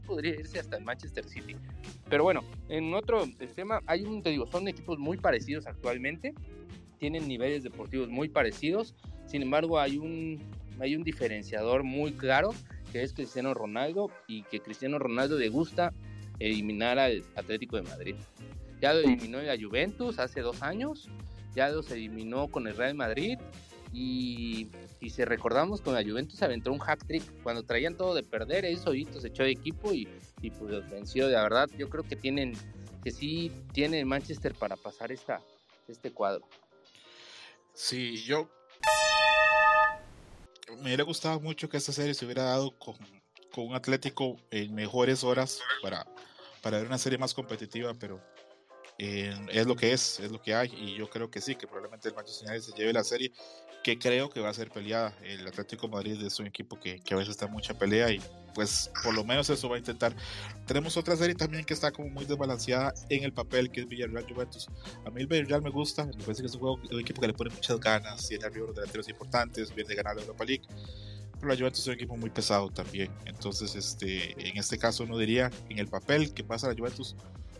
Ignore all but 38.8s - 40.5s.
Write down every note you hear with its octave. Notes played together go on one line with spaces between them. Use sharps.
D#5 A5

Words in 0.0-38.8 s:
podría irse hasta el Manchester City. Pero bueno, en otro tema, hay un, te digo, son equipos muy parecidos actualmente, tienen niveles deportivos muy parecidos, sin embargo hay un, hay un diferenciador muy claro que es Cristiano Ronaldo y que Cristiano Ronaldo le gusta eliminar al Atlético de Madrid. Ya lo eliminó en la Juventus hace dos años, ya los eliminó con el Real Madrid y, y si recordamos con la Juventus aventó un hack trick cuando traían todo de perder, él solito se echó de equipo y, y pues los venció. La verdad, yo creo que tienen que sí tiene Manchester para pasar esta, este cuadro. Sí, yo